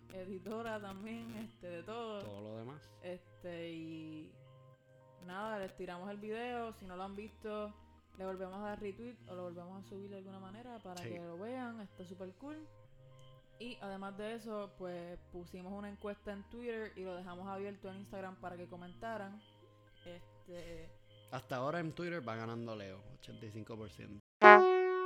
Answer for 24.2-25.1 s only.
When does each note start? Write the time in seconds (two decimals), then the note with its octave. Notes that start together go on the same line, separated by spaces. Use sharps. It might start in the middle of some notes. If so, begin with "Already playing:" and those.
24.43 G#3 F#4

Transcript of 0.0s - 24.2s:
Editora también, este, de todo. Todo lo demás. Este, y nada, les tiramos el video. Si no lo han visto, le volvemos a dar retweet o lo volvemos a subir de alguna manera para Sí. que lo vean. Está súper cool. Y además de eso, pues pusimos una encuesta en Twitter y lo dejamos abierto en Instagram para que comentaran. Este, Hasta ahora en Twitter va ganando Leo, 85%.